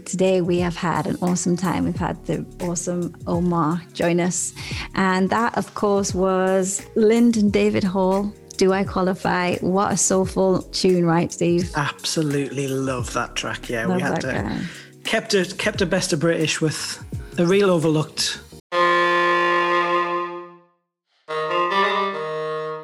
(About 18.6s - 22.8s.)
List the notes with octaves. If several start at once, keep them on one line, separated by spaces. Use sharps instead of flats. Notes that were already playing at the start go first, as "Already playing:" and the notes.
F3
D#3
F3
G3
G#3
G3
D#3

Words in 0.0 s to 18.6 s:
Today we have had an awesome time. We've had the awesome Omar join us. And that, of course, was Lyndon David Hall. Do I qualify? What a soulful tune, right, Steve? Absolutely love that track. Yeah, Love we had to guy. kept it kept it best of British with a real overlooked